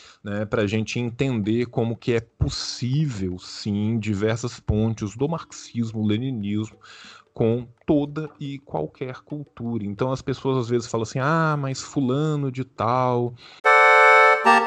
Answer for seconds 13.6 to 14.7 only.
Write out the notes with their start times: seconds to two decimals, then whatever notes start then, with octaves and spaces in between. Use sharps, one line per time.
13.65 A4 C5 D5 F#5
14.46 A#3 G4 A5 A#5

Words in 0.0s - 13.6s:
né, para a gente entender como que é possível, sim, diversas pontes do marxismo-leninismo com toda e qualquer cultura. Então as pessoas às vezes falam assim: ah, mas fulano de tal,